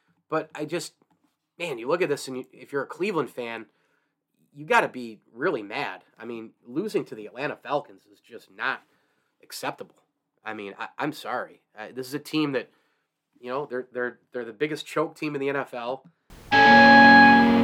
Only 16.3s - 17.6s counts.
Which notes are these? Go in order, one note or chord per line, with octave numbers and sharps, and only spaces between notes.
C#4 A4 G#5
A#2 C#4